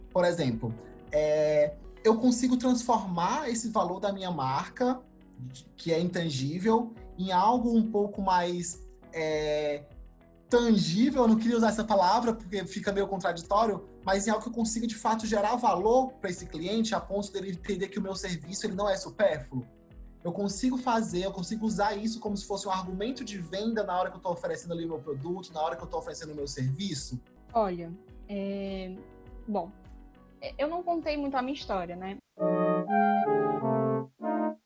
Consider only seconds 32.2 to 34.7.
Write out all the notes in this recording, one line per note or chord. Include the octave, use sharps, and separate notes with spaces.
F3 F#3 D#4 A4 C#5 D#5
G#3 F5 G5
A1 A2 D3 G4 G#4
C3 A3 A#3
A3 D4 D#4 F4